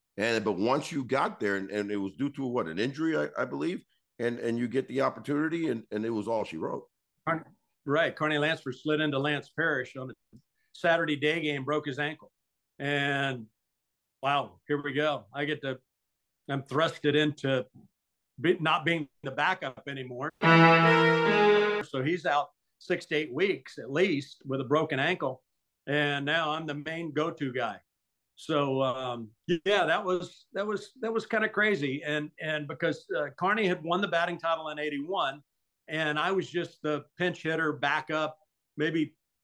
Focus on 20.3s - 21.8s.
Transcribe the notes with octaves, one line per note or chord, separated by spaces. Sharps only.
E3
A#4
G#3